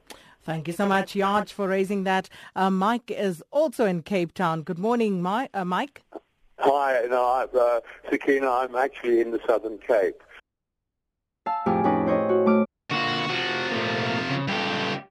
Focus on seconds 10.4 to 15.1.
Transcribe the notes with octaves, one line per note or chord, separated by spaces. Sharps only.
F5 A5 E6
F2 A2 G4 G#4 D6 F6
F2 C#4 D#4 B4 D6
E4 C5 C#5 D#5
F#4
A3 D6 F6
D3 A#3 F4 F#4
C3 F3 F#4
A#2 A3 A#3
C#3
C#2 G3 G4 A4